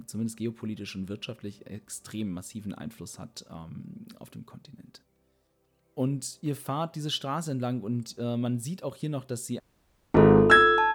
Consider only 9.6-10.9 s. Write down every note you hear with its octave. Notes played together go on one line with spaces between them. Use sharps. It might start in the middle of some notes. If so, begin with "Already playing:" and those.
G#1 G#2 F4 A4
E6 G#6
A5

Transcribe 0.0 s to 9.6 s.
zumindest geopolitisch und wirtschaftlich extrem massiven Einfluss hat ähm, auf dem Kontinent. Und ihr fahrt diese Straße entlang und äh, man sieht auch hier noch, dass sie